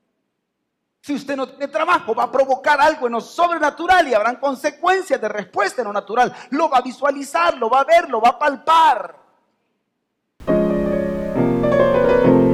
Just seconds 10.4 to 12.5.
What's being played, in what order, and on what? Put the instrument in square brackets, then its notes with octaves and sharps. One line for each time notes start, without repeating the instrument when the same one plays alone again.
[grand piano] F3 G#3 C#4 D#5
D5
D5
C#5
C3 F3 A#3
D5
C#5
C5
B4
A#4
B4
C3 F3 A3 C4 A#4